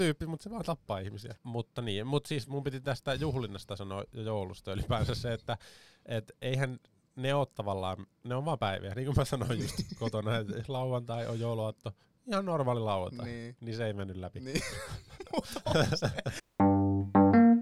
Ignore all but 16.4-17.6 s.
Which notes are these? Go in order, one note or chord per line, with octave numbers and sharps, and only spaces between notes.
G2
G2
A#3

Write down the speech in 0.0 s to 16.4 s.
tyyppi, mutta se vaan tappaa ihmisiä. Mutta niin, mutta siis mun piti tästä juhlinnasta sanoa ja joulusta ylipäänsä se, että et eihän ne ole tavallaan, ne on vaan päiviä. Niin kuin mä sanoin just kotona, että lauantai on jouluaatto, ihan normaali lauantai. Niin. Niin se ei mennyt läpi. Niin. Mutta on se.